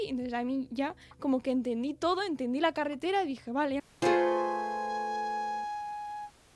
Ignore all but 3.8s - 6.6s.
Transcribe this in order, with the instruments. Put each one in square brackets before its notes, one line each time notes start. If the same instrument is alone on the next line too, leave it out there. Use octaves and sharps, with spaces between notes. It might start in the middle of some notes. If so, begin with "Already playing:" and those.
[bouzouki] A3 B4 C5 [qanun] F4 G#4 [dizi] G#5